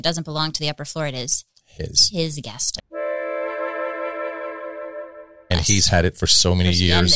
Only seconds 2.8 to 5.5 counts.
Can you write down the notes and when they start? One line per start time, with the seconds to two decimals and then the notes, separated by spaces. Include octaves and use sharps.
2.91 E4 A4 C5 D5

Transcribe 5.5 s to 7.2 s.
and list. he's had it for so many years.